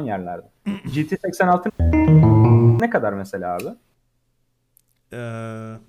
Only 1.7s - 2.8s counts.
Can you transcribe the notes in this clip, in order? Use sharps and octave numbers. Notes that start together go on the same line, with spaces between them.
E2
D#4
D#3
A2
A#2